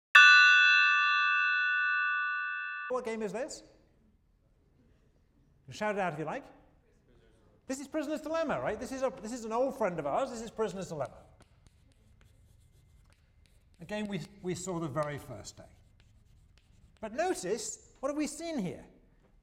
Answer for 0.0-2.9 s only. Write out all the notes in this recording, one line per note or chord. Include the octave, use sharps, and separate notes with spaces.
D6 F#6 G6 A6 E7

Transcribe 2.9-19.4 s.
What game is this? Shout it out if you like. This is Prisoner's Dilemma, right? This is, a, this is an old friend of ours. This is Prisoner's Dilemma. A game we, we saw the very first day. But notice, what have we seen here?